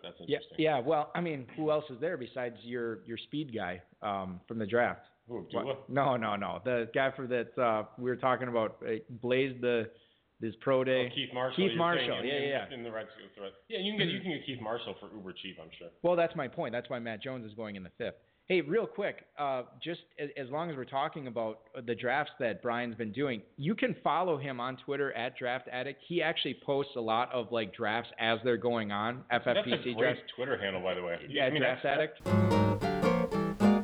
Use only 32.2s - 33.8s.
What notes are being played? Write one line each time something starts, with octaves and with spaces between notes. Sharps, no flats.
G#2 F3 F#3
D2 G#2 F#3 D#4 A#4
D3 F#3 G4 F5
F3 A#3 B3 A#4 C5 C#5
E3 G3 A4
G#3 A#3 F#4 C5 D5 F5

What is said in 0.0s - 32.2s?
That's Yeah, interesting. yeah. Well, I mean, who else is there besides your your speed guy um, from the draft? Who? No, no, no. The guy for that uh, we were talking about uh, blazed the his pro day. Oh, Keith Marshall. Keith Marshall, saying yeah, yeah, in, yeah. In the red, the red. Yeah, you can get you can get Keith Marshall for uber cheap, I'm sure. Well, that's my point. That's why Matt Jones is going in the fifth. Hey, real quick, uh, just as, as long as we're talking about the drafts that Bryan's been doing, you can follow him on Twitter at Draft Addict. He actually posts a lot of like drafts as they're going on. That's FFPC a great drafts. Twitter handle, by the way. Yeah, I mean, Draft that's, Addict.